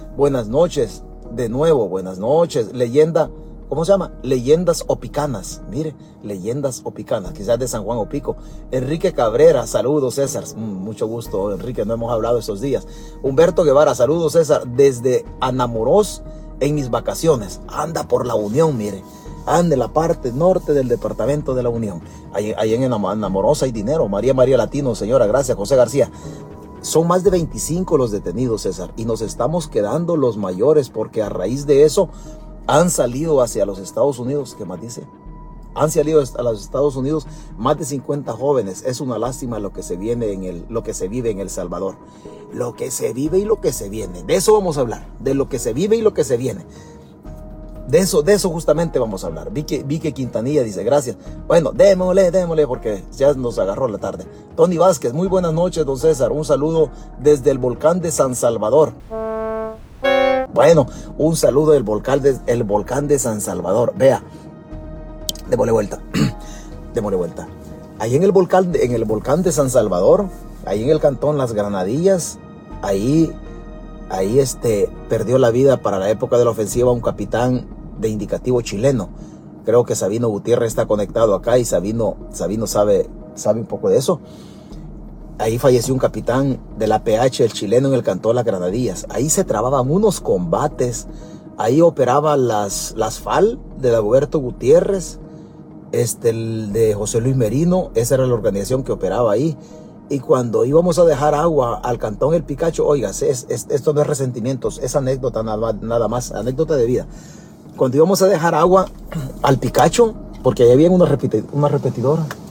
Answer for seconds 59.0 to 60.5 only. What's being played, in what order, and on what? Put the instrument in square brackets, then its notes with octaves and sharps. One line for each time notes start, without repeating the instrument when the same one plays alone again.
[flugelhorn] A3
[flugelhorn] C4 [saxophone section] F#4 C#5